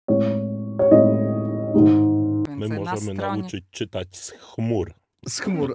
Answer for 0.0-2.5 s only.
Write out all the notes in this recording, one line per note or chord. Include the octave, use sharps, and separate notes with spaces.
A2 G#3 C4 E4 C#5
C#5
A2 G#3 C4 E4 D#5
G#2 D#3 G#3 D#4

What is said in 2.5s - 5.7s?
więcej. My możemy stronie... nauczyć czytać z chmur. Z chmur.